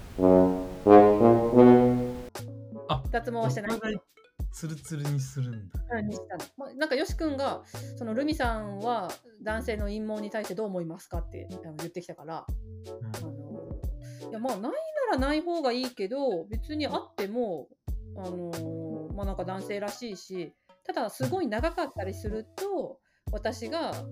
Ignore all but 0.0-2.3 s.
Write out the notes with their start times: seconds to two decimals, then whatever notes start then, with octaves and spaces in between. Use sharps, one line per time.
0.19 F#2
0.86 G#2
1.20 A#2
1.53 B2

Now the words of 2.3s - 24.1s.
あ脱毛はしてないツルツルにするんだ。したの。まあ、なんかよし君がそのルミさんは男性の陰毛に対してどう思いますかって言ってきたからあのいやまあないならない方がいいけど別にあってもあのまあなんか男性らしいしただすごい長かったりすると私が